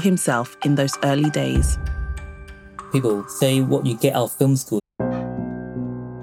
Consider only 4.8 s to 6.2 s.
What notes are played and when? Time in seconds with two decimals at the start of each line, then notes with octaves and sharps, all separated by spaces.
5.00 B1 C5
5.38 B1
5.76 B2